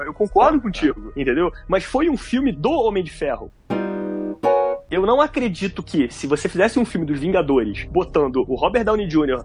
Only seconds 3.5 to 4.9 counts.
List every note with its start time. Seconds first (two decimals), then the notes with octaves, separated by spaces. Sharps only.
3.70 G3 B3 D#4 F4
4.43 B3 F#4 A#4 C#5 F#5 G#5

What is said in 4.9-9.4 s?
Eu não acredito que, se você fizesse um filme dos Vingadores, botando o Robert Downey Jr.